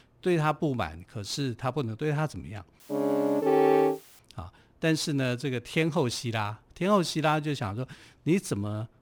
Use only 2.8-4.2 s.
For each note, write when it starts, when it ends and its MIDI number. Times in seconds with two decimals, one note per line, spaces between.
2.90 3.38 49
2.90 3.38 56
2.90 3.38 62
3.41 3.90 51
3.41 3.90 61
3.41 3.90 67
3.41 3.90 69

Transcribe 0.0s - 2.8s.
对他不满，可是他不能对他怎么样